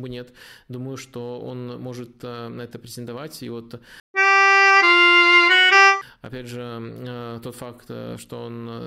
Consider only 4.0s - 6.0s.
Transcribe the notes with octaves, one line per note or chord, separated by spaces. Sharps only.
G4
F4
F#4
G4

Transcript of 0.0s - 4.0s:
бы нет? Думаю, что он может э, на это претендовать. И вот,